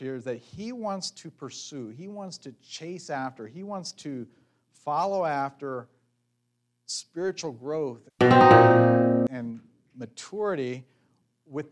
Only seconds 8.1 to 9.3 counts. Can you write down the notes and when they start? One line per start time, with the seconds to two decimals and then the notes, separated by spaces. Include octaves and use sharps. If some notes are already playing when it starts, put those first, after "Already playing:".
8.21 B2
8.31 C4
8.41 D#4
8.51 A#2